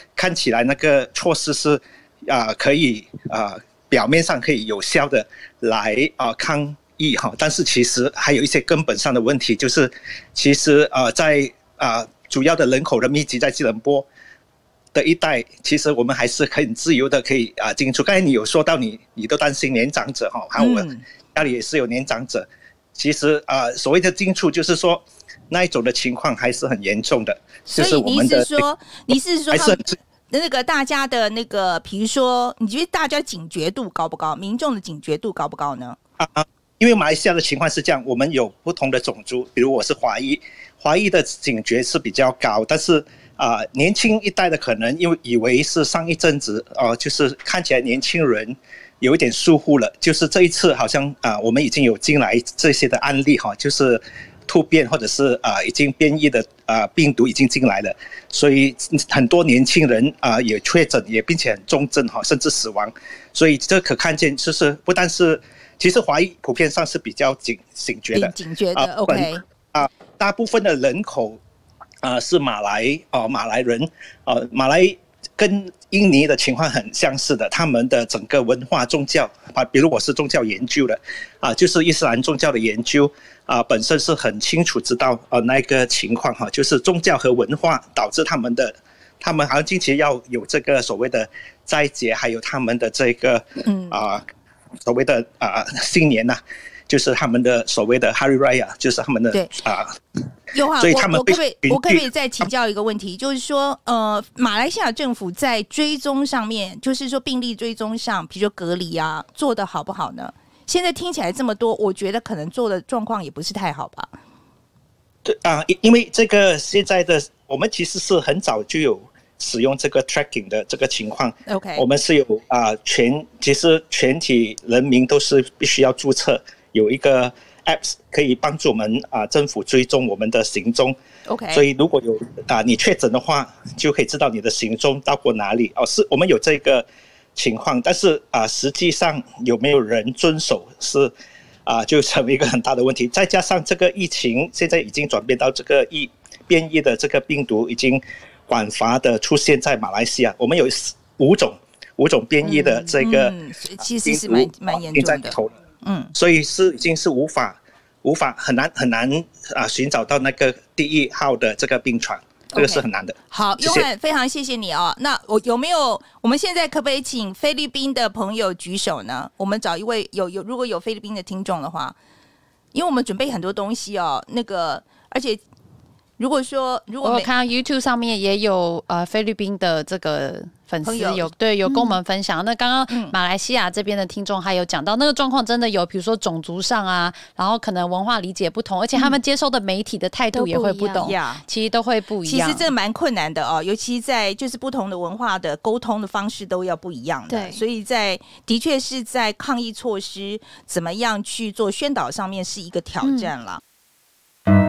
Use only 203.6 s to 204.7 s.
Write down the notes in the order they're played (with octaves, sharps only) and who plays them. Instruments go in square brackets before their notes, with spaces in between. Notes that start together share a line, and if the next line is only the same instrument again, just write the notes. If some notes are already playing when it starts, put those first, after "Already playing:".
[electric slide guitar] G2 [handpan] D#4 E5